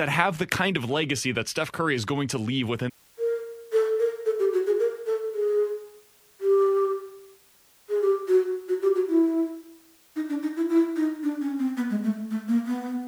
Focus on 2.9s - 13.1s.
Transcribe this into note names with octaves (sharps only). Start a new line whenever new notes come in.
A#4
A4
A#4
A4
G4
F#4
G#4
A#4
A4
G#4
G4
G#4
G4
F#4
F#4
G4
F#4
E4
D#4
D4
D#4
E4
E4
D#4
D4
C#4
C4
B3
G#3
A3
A3
A#3
B3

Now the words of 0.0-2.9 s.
that have the kind of legacy that Steph Curry is going to leave within